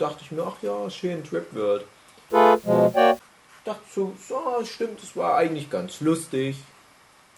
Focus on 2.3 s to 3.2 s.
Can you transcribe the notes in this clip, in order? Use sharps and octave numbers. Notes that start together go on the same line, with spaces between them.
A3 F4 G#4 A4 B4
B2 F3 G#3
A#3 F#4 C#5 D5 G5